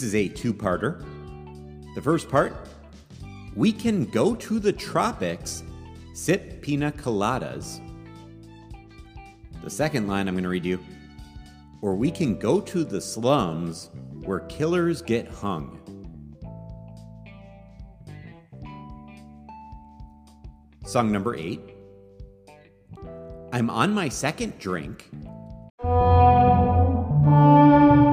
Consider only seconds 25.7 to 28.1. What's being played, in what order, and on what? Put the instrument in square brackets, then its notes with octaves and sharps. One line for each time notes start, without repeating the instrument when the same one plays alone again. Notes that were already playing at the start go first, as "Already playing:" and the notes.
[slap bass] F2 [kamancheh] B3
[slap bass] F2
C3
G3
F2
F2
C4
A3
D3
[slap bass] D3 [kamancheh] D4
[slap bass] C4
D3
D2
C3